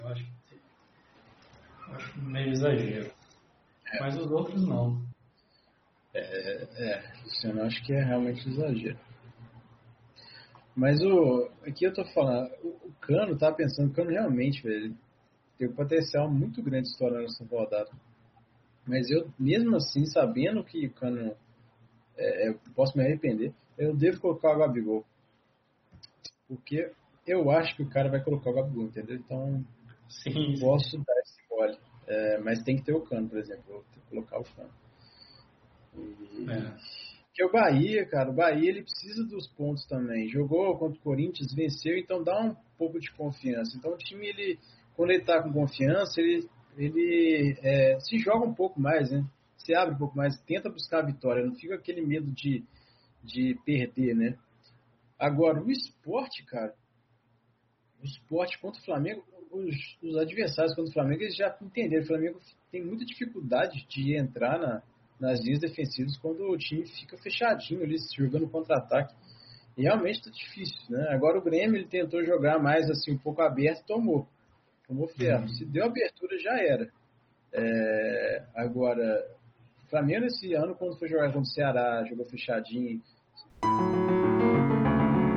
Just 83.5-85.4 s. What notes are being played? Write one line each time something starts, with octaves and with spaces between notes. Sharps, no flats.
A2 B5
F#3
F#3
F#3
A2
A#3
C#3
A3
D2
D2
F#3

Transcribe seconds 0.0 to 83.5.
Eu acho, eu acho meio exagero. É. Mas os outros não. É, é, Luciano eu acho que é realmente exagero. Mas o. Aqui eu tô falando, o, o Cano tá pensando, o Cano realmente, velho, tem um potencial muito grande de estourar nessa rodada. Mas eu, mesmo assim, sabendo que o Cano é, eu posso me arrepender, eu devo colocar o Gabigol. Porque eu acho que o cara vai colocar o Gabigol, entendeu? Então, sim, posso sim. dar esse gole. É, mas tem que ter o cano, por exemplo. Vou colocar o cano. É. Porque o Bahia, cara, o Bahia ele precisa dos pontos também. Jogou contra o Corinthians, venceu, então dá um pouco de confiança. Então o time, ele, quando ele tá com confiança, ele, ele é, se joga um pouco mais, né? Se abre um pouco mais, tenta buscar a vitória, não fica aquele medo de, de perder, né? Agora, o esporte, cara, o esporte contra o Flamengo, os, os adversários contra o Flamengo, eles já entenderam. O Flamengo tem muita dificuldade de entrar na, nas linhas defensivas quando o time fica fechadinho ali, jogando contra-ataque. E realmente está difícil, né? Agora o Grêmio ele tentou jogar mais assim, um pouco aberto tomou. Tomou ferro. Uhum. Se deu abertura, já era. É, agora, o Flamengo esse ano, quando foi jogar contra o Ceará, jogou fechadinho.